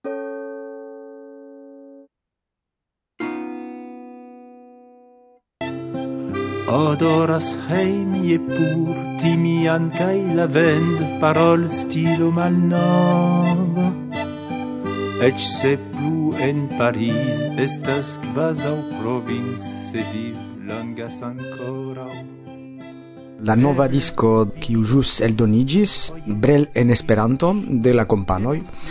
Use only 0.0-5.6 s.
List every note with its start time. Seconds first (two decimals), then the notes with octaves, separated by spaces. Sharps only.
0.04 C#4 A4 C#5
3.20 B3 C#4 D#4 F4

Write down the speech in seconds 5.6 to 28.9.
odoras heim je pur timian cae lavend parol stilo malnova. Et se plu en Paris estas quasau provins se viv langas ancorau la nova disco kiu jus eldonigis Brel en Esperanto de la companoi